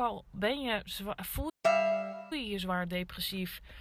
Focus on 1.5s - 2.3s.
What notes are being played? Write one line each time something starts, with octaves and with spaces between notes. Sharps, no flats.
G3 E5 F5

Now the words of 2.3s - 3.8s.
je je zwaar depressief,